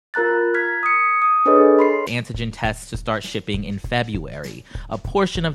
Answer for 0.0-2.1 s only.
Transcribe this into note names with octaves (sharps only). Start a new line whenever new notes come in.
F4 A#4 A#5 F#6 A6
F6 G#6 B6
D#6 C#7
D#6
D4 G#4 A4 B4 C#5 D#5
B5 C6 C7